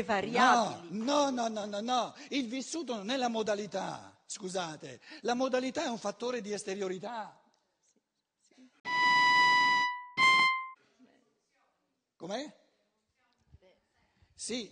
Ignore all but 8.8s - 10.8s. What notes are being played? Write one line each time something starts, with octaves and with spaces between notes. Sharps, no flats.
B5
C6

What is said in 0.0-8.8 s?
variabili. No, no, no, no, no, il vissuto non è la modalità, scusate, la modalità è un fattore di esteriorità.